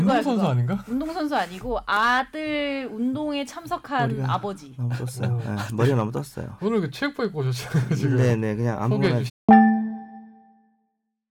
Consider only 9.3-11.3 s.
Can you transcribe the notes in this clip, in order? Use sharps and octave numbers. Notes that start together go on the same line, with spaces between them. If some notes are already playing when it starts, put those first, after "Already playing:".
A3 G5 A6